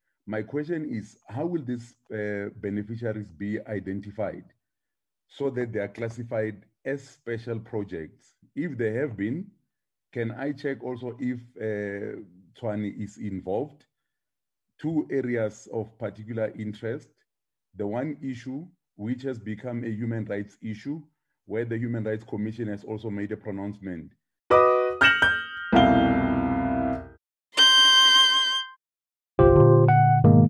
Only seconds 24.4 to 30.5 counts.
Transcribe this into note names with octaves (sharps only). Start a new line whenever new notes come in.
F#4 B4 D#5 D6 D#6
F6 G6 A#6 C#7 E7 F#7
G6
C2 F2 B2 E4 F5 G7
C6 G6
G1 C2 F4 G4 C5
A#2 D3
F#5
G#2 B2 D#3 G#3 A#3